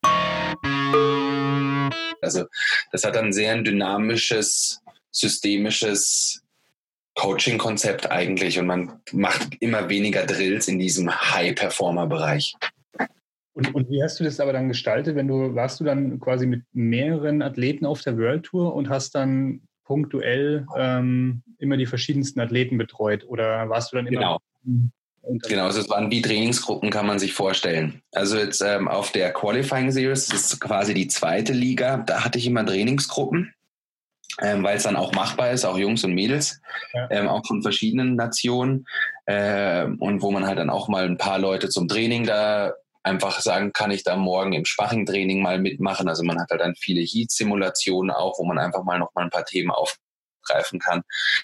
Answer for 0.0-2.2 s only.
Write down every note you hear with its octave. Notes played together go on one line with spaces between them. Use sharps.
F3 D#4 C#6
C#3
A4
E4